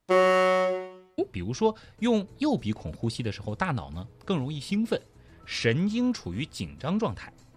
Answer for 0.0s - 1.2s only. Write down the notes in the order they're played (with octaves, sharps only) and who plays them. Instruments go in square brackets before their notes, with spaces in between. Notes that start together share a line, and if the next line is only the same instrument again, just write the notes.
[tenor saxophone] F#3